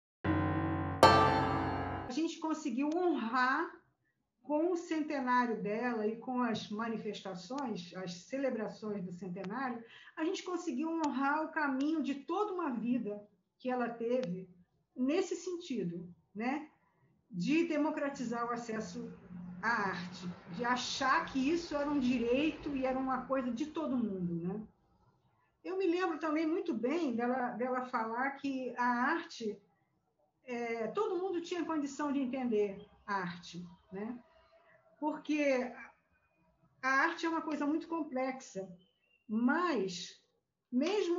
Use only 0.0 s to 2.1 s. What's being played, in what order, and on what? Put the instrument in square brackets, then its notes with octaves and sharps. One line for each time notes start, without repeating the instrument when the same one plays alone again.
[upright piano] F#1 D#3
[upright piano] F#1 C2 C#3 [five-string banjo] G4 A4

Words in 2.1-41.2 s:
gente conseguiu honrar com o centenário dela e com as manifestações, as celebrações do centenário, a gente conseguiu honrar o caminho de toda uma vida que ela teve nesse sentido, né? De democratizar o acesso à arte, de achar que isso era um direito e era uma coisa de todo mundo, né? Eu me lembro também muito bem dela, dela falar que a arte, é, todo mundo tinha condição de entender a arte, né? porque a arte é uma coisa muito complexa, mas mesmo